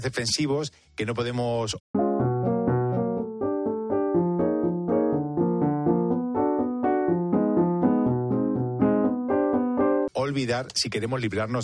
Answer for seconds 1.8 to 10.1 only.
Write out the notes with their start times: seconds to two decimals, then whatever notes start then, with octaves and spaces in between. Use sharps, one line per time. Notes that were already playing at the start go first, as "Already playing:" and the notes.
1.94 G#3 C#4 F4
2.19 B2
2.43 F#3 A#3
2.67 B2
2.92 F#3 A#3
3.17 A3
3.41 D4 G4
3.66 A3
3.90 D4 G4
4.14 F3
4.39 A#3 D#4 G#4 C#5
4.63 F3
4.88 A#3 D#4 G#4 C#5
5.12 D3
5.37 F3 A#3
5.61 D3
5.86 F3 A#3
6.10 B3
6.35 D4 F#4 A4
6.59 B3
6.83 D4 F#4 A4
7.08 F3
7.33 G#3 B3 D#4
7.57 F3
7.81 G#3 B3 D#4
8.06 B2
8.30 G#3 C4 D#4
8.55 B2
8.79 G#3 C4 D#4
9.04 B3
9.29 D4 G4 C5
9.53 B3
9.77 D4 G4 C5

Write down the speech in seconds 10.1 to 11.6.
olvidar si queremos librarnos